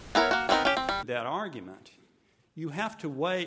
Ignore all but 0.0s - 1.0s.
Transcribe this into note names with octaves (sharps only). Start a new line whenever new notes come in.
B3 E4 A#4 C#5
A#3 F#4
G3 B3 C4 D#4 A#4
C#4 G4
C4
G3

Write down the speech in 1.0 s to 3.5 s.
that argument, you have to weigh